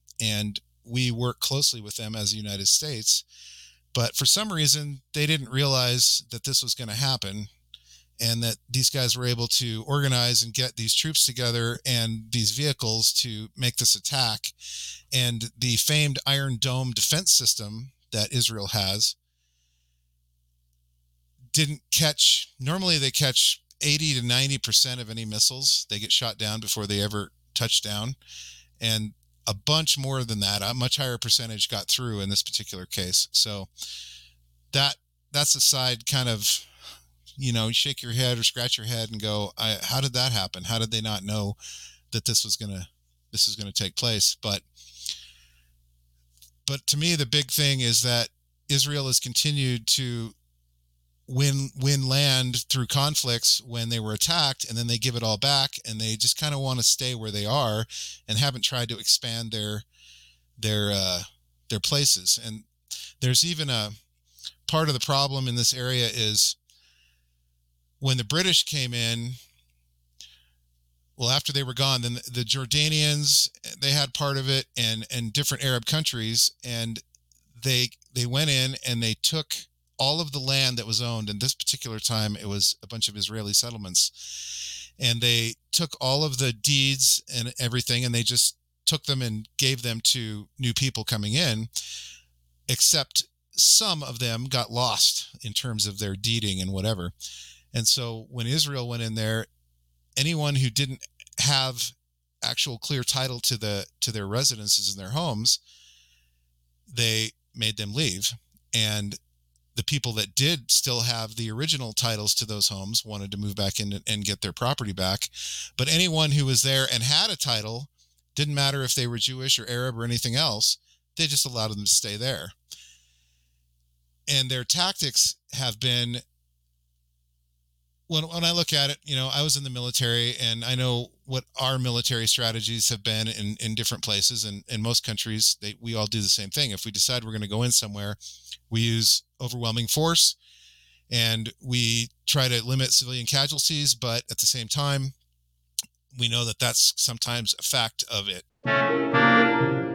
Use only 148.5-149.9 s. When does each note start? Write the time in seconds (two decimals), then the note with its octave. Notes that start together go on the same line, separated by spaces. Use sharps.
148.65 F3 A3 C#4
148.89 C#4 E4 G4 A#4
149.13 F3 A#3 D4
149.37 C#4 E4 G4 A#4
149.61 F3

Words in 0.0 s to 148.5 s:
and we work closely with them as the United States. But for some reason, they didn't realize that this was going to happen and that these guys were able to organize and get these troops together and these vehicles to make this attack. And the famed Iron Dome defense system that Israel has didn't catch, normally, they catch 80 to 90% of any missiles. They get shot down before they ever touch down. And a bunch more than that, a much higher percentage got through in this particular case. So that that's a side kind of you know shake your head or scratch your head and go how did that happen? How did they not know that this was gonna this is gonna take place? But but to me the big thing is that israel has continued to win win land through conflicts when they were attacked and then they give it all back and they just kind of want to stay where they are and haven't tried to expand their their uh, their places. And there's even a part of the problem in this area is when the British came in well after they were gone then the Jordanians they had part of it and and different Arab countries and they they went in and they took all of the land that was owned. And this particular time, it was a bunch of Israeli settlements. And they took all of the deeds and everything, and they just took them and gave them to new people coming in, except some of them got lost in terms of their deeding and whatever. And so when Israel went in there, anyone who didn't have actual clear title to the to their residences and their homes, they made them leave. And the people that did still have the original titles to those homes wanted to move back in and get their property back. But anyone who was there and had a title, didn't matter if they were Jewish or Arab or anything else, they just allowed them to stay there. And their tactics have been when, when I look at it, you know, I was in the military and I know what our military strategies have been in, in different places and in most countries, they, we all do the same thing. If we decide we're going to go in somewhere, we use overwhelming force and we try to limit civilian casualties, but at the same time, we know that that's sometimes a fact of it.